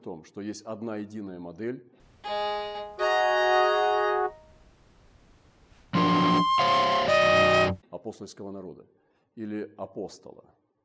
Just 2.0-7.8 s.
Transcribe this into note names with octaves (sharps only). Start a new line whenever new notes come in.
G#3 G#4
F#4 G#4 D#5 A#5
F3 F#3 D4 C6
C5 C#5 F5
F#2 F#4 D5 D#5